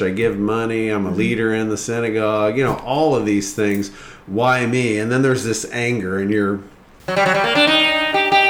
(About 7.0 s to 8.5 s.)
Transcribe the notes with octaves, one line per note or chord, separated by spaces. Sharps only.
F#3
G3
F#3
G3
A#3
D4
D#4
G4
G4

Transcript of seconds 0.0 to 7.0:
I give money. I'm a mm-hmm. leader in the synagogue. You know all of these things. Why me? And then there's this anger, and you're